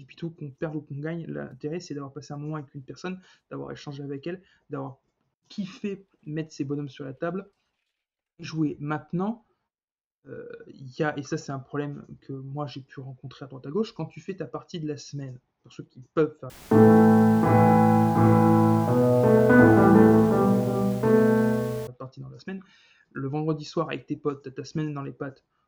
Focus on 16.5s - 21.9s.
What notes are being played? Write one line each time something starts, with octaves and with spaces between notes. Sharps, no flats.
A2 E3 A3
A2 E3
A2 E3
B2
A3
B3
A2 E3 A3
G3
A3
A3
B2 G3
G3
B2 A3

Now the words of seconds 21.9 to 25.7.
une partie dans la semaine, le vendredi soir avec tes potes, ta semaine dans les pattes,